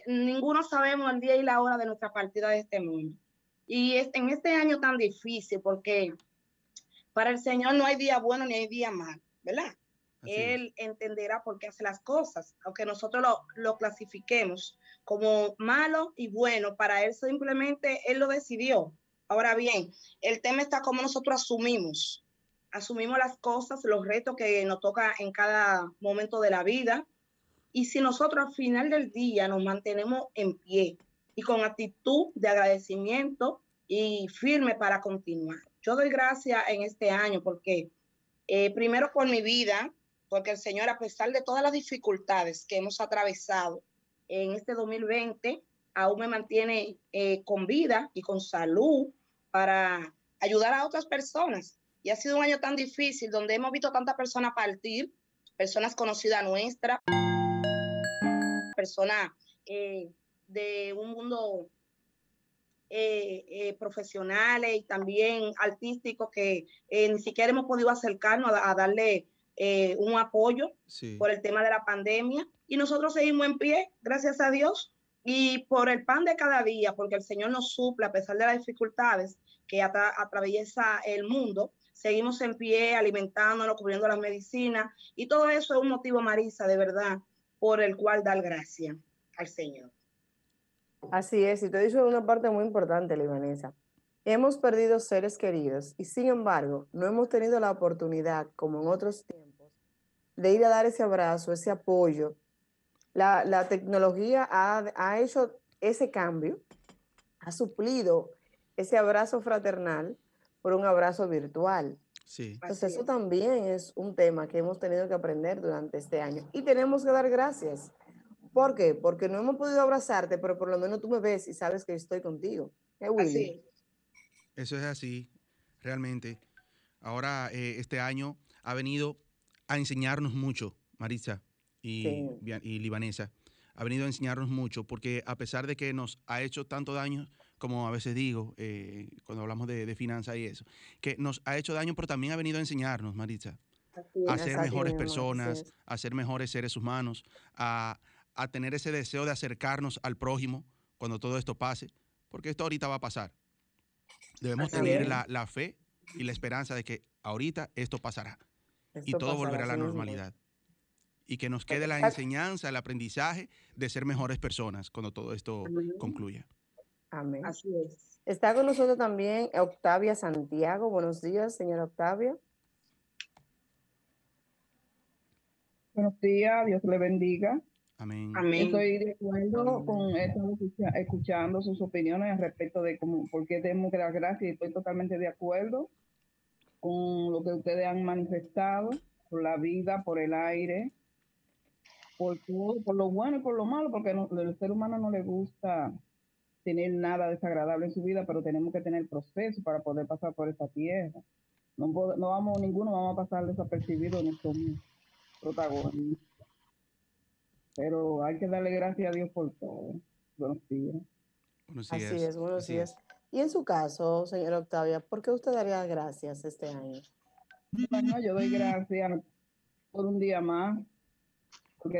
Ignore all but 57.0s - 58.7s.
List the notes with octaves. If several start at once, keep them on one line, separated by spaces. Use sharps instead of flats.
A2 F3 F4 G5
D#5
G#6
G#3 D4 F5
G#6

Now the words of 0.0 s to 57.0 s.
ninguno sabemos el día y la hora de nuestra partida de este mundo. Y es, en este año tan difícil, porque para el Señor no hay día bueno ni hay día mal, ¿verdad? Él entenderá por qué hace las cosas, aunque nosotros lo, clasifiquemos como malo y bueno, para él simplemente él lo decidió. Ahora bien, el tema está como nosotros asumimos, asumimos las cosas, los retos que nos toca en cada momento de la vida, y si nosotros al final del día nos mantenemos en pie y con actitud de agradecimiento y firme para continuar. Yo doy gracias en este año porque eh, primero por mi vida, porque el Señor, a pesar de todas las dificultades que hemos atravesado en este 2020, aún me mantiene eh, con vida y con salud para ayudar a otras personas. Y ha sido un año tan difícil donde hemos visto tantas personas partir, personas conocidas nuestras,